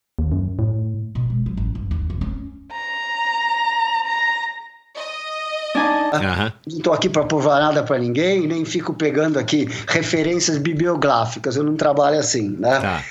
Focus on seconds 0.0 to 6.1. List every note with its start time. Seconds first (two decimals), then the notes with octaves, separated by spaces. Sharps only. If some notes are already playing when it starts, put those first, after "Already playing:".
0.19 D#2
0.32 F#2
0.59 A2
1.15 B2
1.30 G#3
1.46 F#3
1.57 A1
1.75 G2
1.91 D#2
2.10 F1
2.21 C#4
2.73 A#5
4.06 A#5 A#6
4.96 D#5
5.75 D4 D#4 G#5